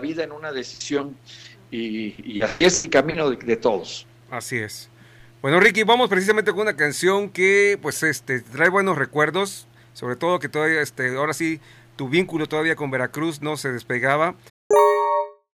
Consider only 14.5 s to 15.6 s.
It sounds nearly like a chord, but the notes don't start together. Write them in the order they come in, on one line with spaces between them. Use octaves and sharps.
G#4 D5 A#5 C#6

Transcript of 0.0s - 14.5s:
vida en una decisión y, y así es el camino de todos. Así es. Bueno, Ricky, vamos precisamente con una canción que, pues, este, trae buenos recuerdos. Sobre todo que todavía, este, ahora sí, tu vínculo todavía con Veracruz no se despegaba